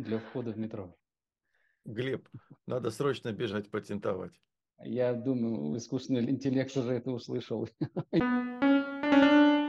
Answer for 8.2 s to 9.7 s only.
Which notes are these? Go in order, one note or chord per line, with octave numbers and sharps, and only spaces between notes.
B3
C#4
D4
C#4
D4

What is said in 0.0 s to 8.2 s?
для входа в метро. Глеб, надо срочно бежать патентовать. Я думаю, искусственный интеллект уже это услышал и